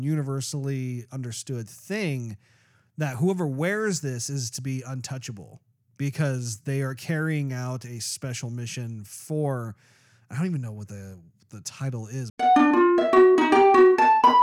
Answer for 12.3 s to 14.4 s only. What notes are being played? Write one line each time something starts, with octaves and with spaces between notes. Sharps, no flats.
F#5
D4
F4
E5
F#4
D#4
G4
F#4
A5
B5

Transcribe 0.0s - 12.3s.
universally understood thing that whoever wears this is to be untouchable because they are carrying out a special mission for I don't even know what the the title is,